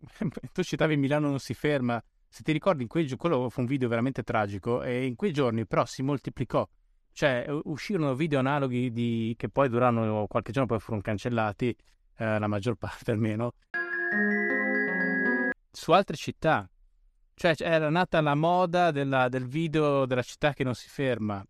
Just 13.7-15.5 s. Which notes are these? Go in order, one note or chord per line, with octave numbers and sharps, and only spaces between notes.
F4 G#6
A6
G#3 A#6
B6
C4 A#6
G#6
F#3
G#6
B3 G#6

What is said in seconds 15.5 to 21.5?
su altre città. Cioè, era nata la moda della, del video della città che non si ferma.